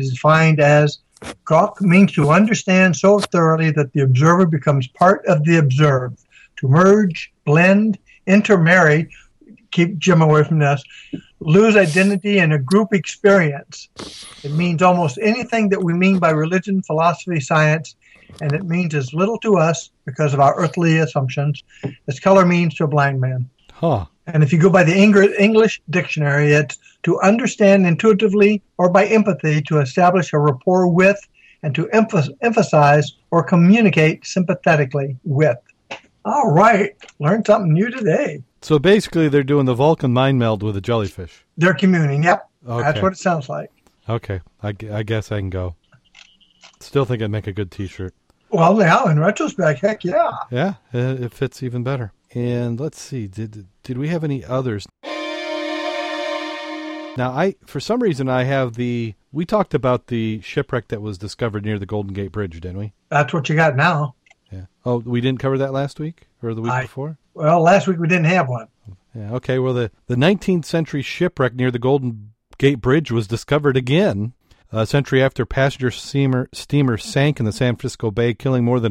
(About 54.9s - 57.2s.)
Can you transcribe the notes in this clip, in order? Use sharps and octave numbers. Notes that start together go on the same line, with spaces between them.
D#4 F4 D5 D#5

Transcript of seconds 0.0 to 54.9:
is defined as grok means to understand so thoroughly that the observer becomes part of the observed. To merge, blend, intermarry, keep Jim away from this, lose identity in a group experience. It means almost anything that we mean by religion, philosophy, science, and it means as little to us because of our earthly assumptions as color means to a blind man. Huh. And if you go by the English dictionary, it's to understand intuitively or by empathy to establish a rapport with and to emphasize or communicate sympathetically with. All right, learned something new today. So basically they're doing the Vulcan mind meld with a jellyfish. They're communing. Yep, Okay. that's what it sounds like. Okay, I, I guess I can go. Still think I'd make a good T-shirt. Well, now in retrospect, heck yeah. Yeah, uh, it fits even better. And let's see, did did we have any others?